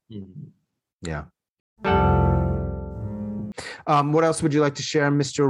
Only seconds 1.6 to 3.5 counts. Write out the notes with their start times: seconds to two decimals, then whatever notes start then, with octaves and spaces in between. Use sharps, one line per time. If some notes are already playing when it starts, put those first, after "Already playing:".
1.85 C2 F2 G3 A3 A4 F#5
2.94 G#2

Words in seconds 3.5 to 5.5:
Um, what else would you like to share, Mr.